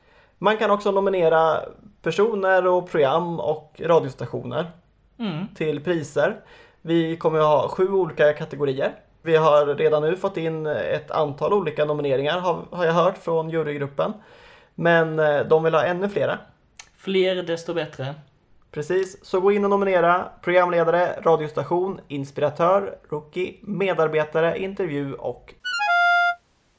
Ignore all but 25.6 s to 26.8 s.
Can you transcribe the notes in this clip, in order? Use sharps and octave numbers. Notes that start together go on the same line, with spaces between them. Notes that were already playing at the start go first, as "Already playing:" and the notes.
F#6
F6
G#5
F5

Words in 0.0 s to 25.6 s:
Man kan också nominera personer och program och radiostationer Mm. till priser. Vi kommer att ha sju olika kategorier. Vi har redan nu fått in ett antal olika nomineringar har, har jag hört från jurygruppen. Men eh, de vill ha ännu flera. Fler desto bättre. Precis, så gå in och nominera programledare, radiostation, inspiratör, rookie, medarbetare, intervju och